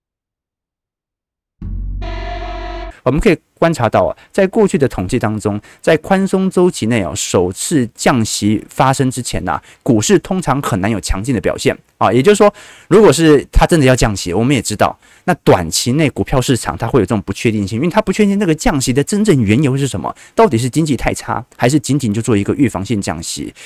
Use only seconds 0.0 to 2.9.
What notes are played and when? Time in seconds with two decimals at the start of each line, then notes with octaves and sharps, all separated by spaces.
1.62 F#1 C#3
2.02 E4 F4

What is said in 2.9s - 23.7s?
我们可以观察到啊，在过去的统计当中，在宽松周期内啊，首次降息发生之前呐，股市通常很难有强劲的表现啊。也就是说，如果是它真的要降息，我们也知道，那短期内股票市场它会有这种不确定性，因为它不确定那个降息的真正缘由是什么，到底是经济太差，还是仅仅就做一个预防性降息？